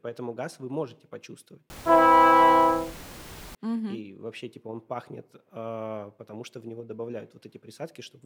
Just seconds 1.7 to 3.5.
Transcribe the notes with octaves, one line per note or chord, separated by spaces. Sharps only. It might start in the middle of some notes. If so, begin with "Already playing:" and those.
E3 C4 E4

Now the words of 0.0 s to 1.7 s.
Поэтому газ вы можете почувствовать.